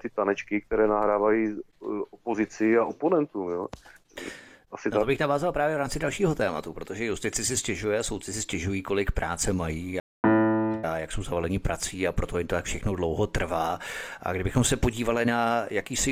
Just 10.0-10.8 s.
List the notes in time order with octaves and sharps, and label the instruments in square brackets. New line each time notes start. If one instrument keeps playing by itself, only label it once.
[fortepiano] A2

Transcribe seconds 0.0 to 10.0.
ty tanečky, které nahrávají eh, opozici a oponentům. Jo. Asi no to bych navázal právě v rámci dalšího tématu, protože justici si stěžuje, soudci si stěžují, kolik práce mají